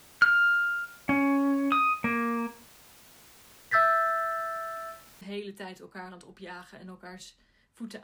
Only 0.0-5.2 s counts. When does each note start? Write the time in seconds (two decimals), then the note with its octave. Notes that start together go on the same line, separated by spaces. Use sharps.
0.22 F6
1.09 C#4
1.72 D#6
2.04 A#3
3.71 E5 E6 G6 A6 B6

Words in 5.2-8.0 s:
hele tijd elkaar aan het opjagen en elkaars voeten